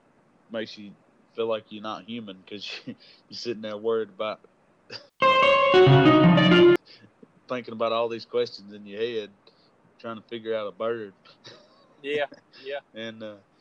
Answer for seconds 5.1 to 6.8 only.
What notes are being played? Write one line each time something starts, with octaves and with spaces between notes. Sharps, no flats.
C5
C#5
F#4
C#3
D#4
F3
D5
F4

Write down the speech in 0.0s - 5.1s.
makes you feel like you're not human because you, you're sitting there worried about,